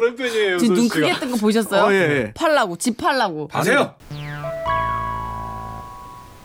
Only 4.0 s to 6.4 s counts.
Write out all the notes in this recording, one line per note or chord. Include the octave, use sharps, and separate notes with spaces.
D3
E5
A1 B5 C#6 G#6